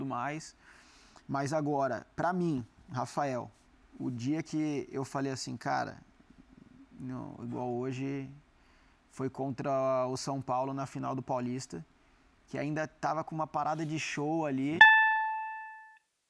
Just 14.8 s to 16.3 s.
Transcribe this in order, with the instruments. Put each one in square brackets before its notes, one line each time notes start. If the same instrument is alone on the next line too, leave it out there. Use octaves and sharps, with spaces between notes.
[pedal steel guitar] A5